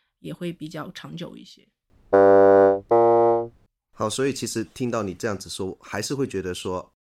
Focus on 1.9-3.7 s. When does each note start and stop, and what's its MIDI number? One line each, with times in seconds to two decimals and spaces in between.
2.13 2.73 43
2.91 3.42 46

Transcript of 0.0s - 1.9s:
也会比较长久一些。